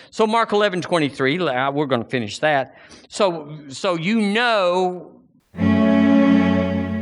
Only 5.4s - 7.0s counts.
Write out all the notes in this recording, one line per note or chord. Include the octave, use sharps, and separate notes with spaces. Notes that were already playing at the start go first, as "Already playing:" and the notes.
F#2 A3 C#4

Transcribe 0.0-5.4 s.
So Mark 11, 23, uh, we're going to finish that. So, so you know